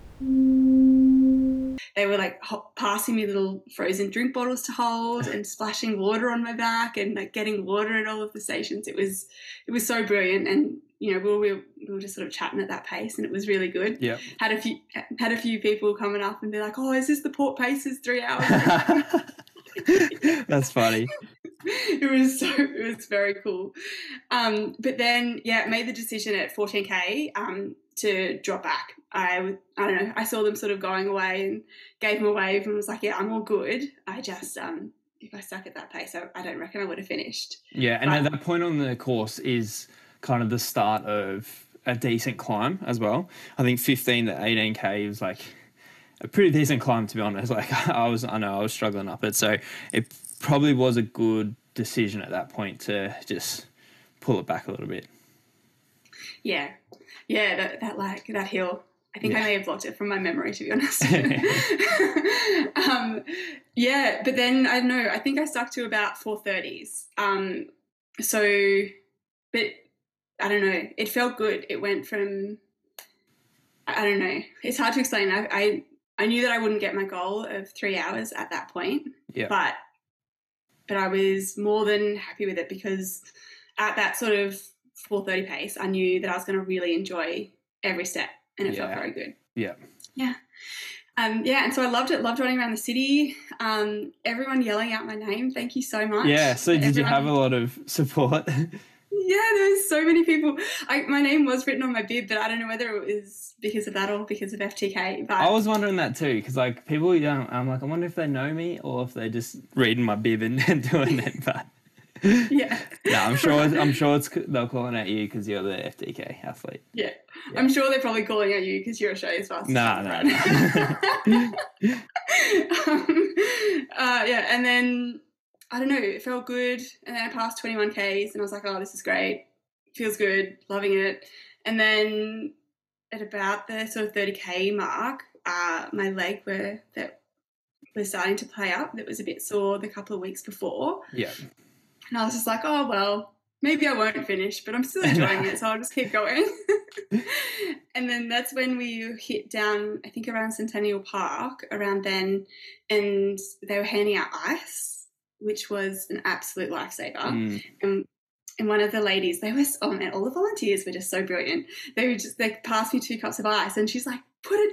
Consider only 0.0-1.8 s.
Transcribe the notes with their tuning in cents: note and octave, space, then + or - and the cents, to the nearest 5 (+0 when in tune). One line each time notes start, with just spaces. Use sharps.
C4 +5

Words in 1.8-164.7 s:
they were like ho- passing me little frozen drink bottles to hold and splashing water on my back and like getting water at all of the stations. It was it was so brilliant and you know we were, we were just sort of chatting at that pace and it was really good. Yeah, Had a few had a few people coming up and be like, "Oh, is this the Port Pacers three hours?" That's funny. it was so it was very cool. Um, but then yeah, made the decision at 14k um, to drop back. I I don't know. I saw them sort of going away and gave them a wave and was like, yeah, I'm all good. I just um, if I stuck at that pace, I, I don't reckon I would have finished. Yeah, and at that point on the course is kind of the start of a decent climb as well. I think 15 to 18k was like a pretty decent climb to be honest. Like I was, I know I was struggling up it, so it probably was a good decision at that point to just pull it back a little bit. Yeah, yeah, that, that like that hill. I think Yeah. I may have blocked it from my memory, to be honest. um, yeah, but then I don't know. I think I stuck to about four thirties. Um, so, but I don't know. It felt good. It went from I don't know. It's hard to explain. I I, I knew that I wouldn't get my goal of three hours at that point, Yeah. but but I was more than happy with it because at that sort of 4:30 pace, I knew that I was going to really enjoy every step, and it felt very good. Yeah. Yeah. Um, yeah, and so I loved it. Loved running around the city. Um, everyone yelling out my name. Thank you so much. Yeah. So did you Everyone- have a lot of support? Yeah, there was so many people. I, my name was written on my bib, but I don't know whether it was because of that or because of FTK. But I was wondering that too, because like people, don't, I'm like, I wonder if they know me or if they're just reading my bib and, and doing it. But yeah, no, I'm sure, I'm sure it's they're calling at you because you're the FTK athlete. yeah, I'm sure they're probably calling at you because you're Australia's fastest. Nah, nah, right? um, uh, yeah, and then I don't know, it felt good, and then I passed 21k's, and I was like, oh, this is great, feels good, loving it, and then at about the sort of 30k mark, uh, my leg were that was starting to play up. That was a bit sore the couple of weeks before, Yeah. and I was just like, oh well. Maybe I won't finish, but I'm still enjoying it, so I'll just keep going. and then that's when we hit down, I think around Centennial Park, around then, and they were handing out ice, which was an absolute lifesaver. Mm. And, and one of the ladies, they were, oh man, all the volunteers were just so brilliant. They were just, they passed me two cups of ice, and she's like, put it